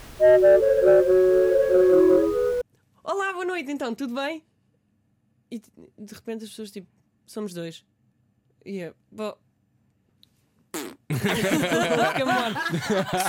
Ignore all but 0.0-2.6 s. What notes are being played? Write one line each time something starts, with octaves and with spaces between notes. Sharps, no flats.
F#4 D#5
A4 D5
C5 C#5
C#5
F#4 D5
F#4 C#5
A4
C5
F#4
E4
G#4
B4